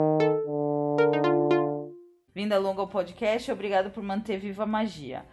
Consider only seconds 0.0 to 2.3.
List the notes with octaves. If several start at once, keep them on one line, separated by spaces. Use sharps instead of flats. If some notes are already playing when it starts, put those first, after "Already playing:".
Already playing: D#3
A4
D3
A#4
D#4
F4
F4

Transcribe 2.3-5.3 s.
Vinda longa ao podcast, obrigado por manter viva a magia.